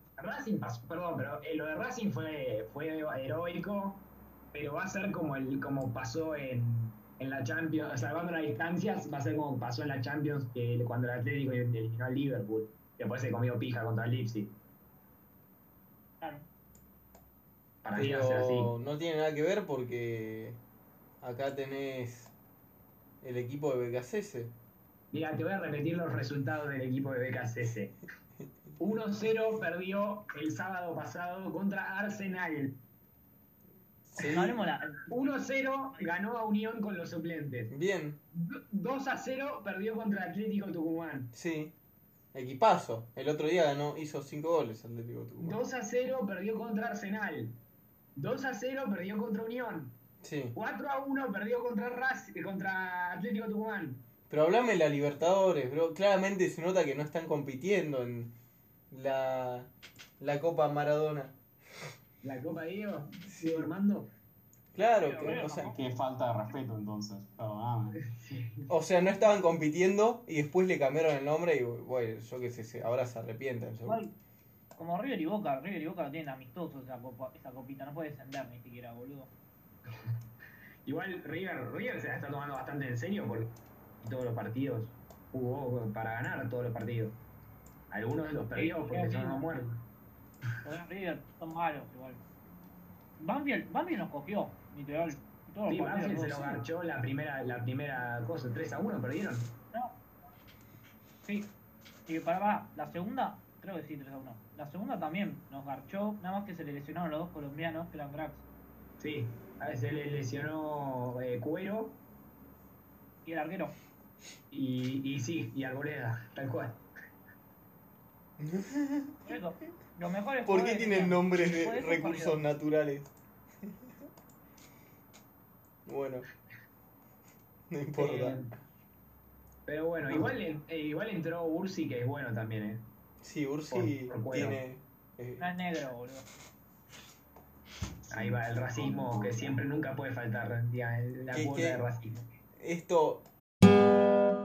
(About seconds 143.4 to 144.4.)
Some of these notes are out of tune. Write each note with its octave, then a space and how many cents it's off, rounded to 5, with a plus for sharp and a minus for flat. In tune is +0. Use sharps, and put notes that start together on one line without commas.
G#3 -45 B3 +0